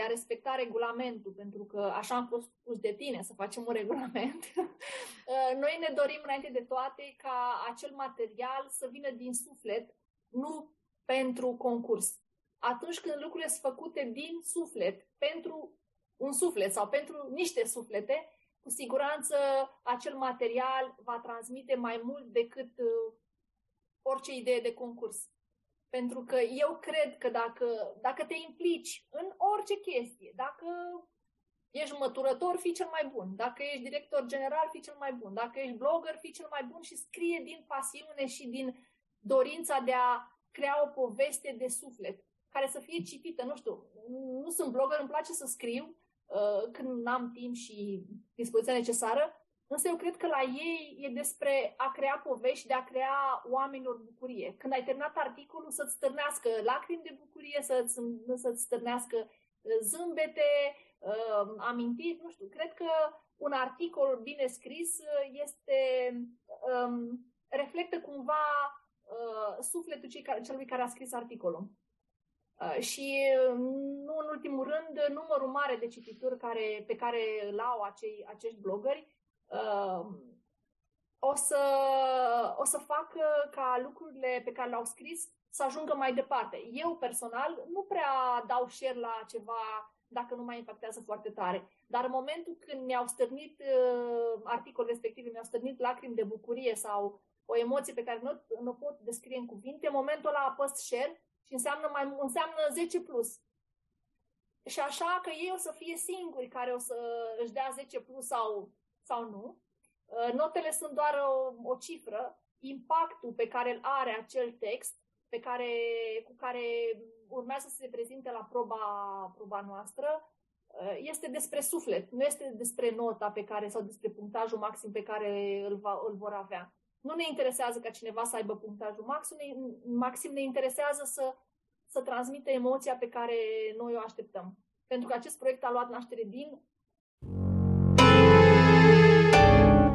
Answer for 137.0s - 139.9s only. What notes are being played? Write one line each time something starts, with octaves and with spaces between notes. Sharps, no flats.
F#1
E3 C4 G#4 A4 B4
G#1 C#2 C#4 D4 D5 G5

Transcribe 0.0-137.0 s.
a respecta regulamentul, pentru că așa am fost spus de tine să facem un regulament, noi ne dorim înainte de toate ca acel material să vină din suflet, nu pentru concurs. Atunci când lucrurile sunt făcute din suflet, pentru un suflet sau pentru niște suflete, cu siguranță acel material va transmite mai mult decât uh, orice idee de concurs. Pentru că eu cred că dacă, dacă te implici în orice chestie, dacă ești măturător, fii cel mai bun. Dacă ești director general, fii cel mai bun. Dacă ești blogger, fii cel mai bun și scrie din pasiune și din dorința de a crea o poveste de suflet care să fie citită. Nu știu, nu sunt blogger, îmi place să scriu uh, când am timp și dispoziția necesară, Însă eu cred că la ei e despre a crea povești, de a crea oamenilor bucurie. Când ai terminat articolul, să-ți stârnească lacrimi de bucurie, să-ți, să-ți stârnească uh, zâmbete, uh, amintiri, nu știu. Cred că un articol bine scris uh, este um, reflectă cumva uh, sufletul celui care a scris articolul. Uh, și nu în ultimul rând, numărul mare de cititori care, pe care îl au acei, acești blogări o să, o să fac ca lucrurile pe care le-au scris să ajungă mai departe. Eu personal nu prea dau share la ceva dacă nu mai impactează foarte tare. Dar în momentul când mi-au stârnit uh, articolul respectiv, mi-au stârnit lacrimi de bucurie sau o emoție pe care nu, nu pot descrie în cuvinte, în momentul ăla apăs share și înseamnă, mai, înseamnă 10 plus. Și așa că ei o să fie singuri care o să își dea 10 plus sau, sau nu. Uh, notele sunt doar o, o cifră. Impactul pe care îl are acel text, pe care, cu care urmează să se prezinte la proba, proba noastră, uh, este despre suflet, nu este despre nota pe care sau despre punctajul maxim pe care îl, va, îl vor avea. Nu ne interesează ca cineva să aibă punctajul maxim, ne, maxim ne interesează să, să transmită emoția pe care noi o așteptăm. Pentru că acest proiect a luat naștere din,